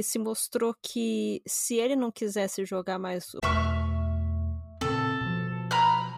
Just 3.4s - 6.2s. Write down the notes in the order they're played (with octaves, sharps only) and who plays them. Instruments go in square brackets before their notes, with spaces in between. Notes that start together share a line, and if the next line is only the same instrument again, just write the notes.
[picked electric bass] E2 B2 A3 [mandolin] E5 C#6 F6
[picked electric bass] A#2 C#3 C4 [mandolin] A4
[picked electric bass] B2 F3
[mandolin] A#5 B5 F6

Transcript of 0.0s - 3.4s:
se mostrou que se ele não quisesse jogar mais